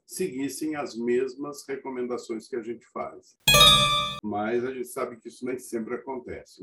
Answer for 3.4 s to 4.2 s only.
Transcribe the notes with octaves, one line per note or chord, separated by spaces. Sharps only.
G#5
D5
D#6
D6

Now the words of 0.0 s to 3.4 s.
seguissem as mesmas recomendações que a gente faz.